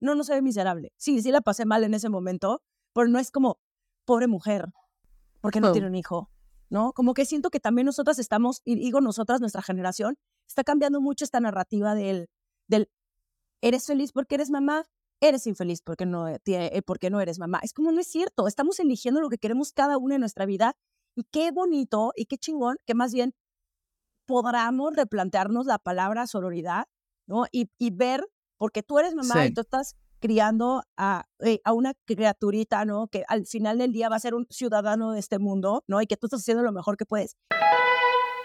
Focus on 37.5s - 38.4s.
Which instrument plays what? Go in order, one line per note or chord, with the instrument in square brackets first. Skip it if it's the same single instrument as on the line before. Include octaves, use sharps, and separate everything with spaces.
[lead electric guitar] E5
G#5
B4